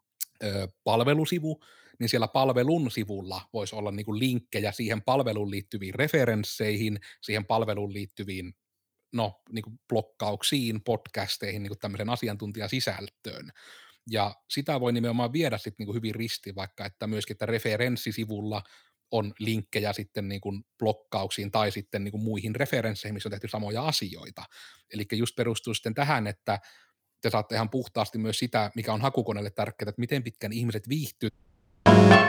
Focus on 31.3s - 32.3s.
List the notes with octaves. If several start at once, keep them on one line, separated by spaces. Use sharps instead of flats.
G#2 F#3 G#3 A#3 E4 F4
F4 E5 G5 C#6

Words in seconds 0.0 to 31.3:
ö, palvelusivu, niin siellä palvelun sivulla voisi olla niin linkkejä siihen palveluun liittyviin referensseihin, siihen palveluun liittyviin no, niin kuin blokkauksiin, podcasteihin, niin kuin tämmöisen asiantuntijasisältöön. Ja sitä voi nimenomaan viedä sitten niin kuin hyvin risti, vaikka että myöskin, että referenssisivulla on linkkejä sitten niin kuin blokkauksiin tai sitten niin kuin muihin referensseihin, missä on tehty samoja asioita. Eli just perustuu sitten tähän, että te saatte ihan puhtaasti myös sitä, mikä on hakukoneelle tärkeää, että miten pitkän ihmiset viihtyy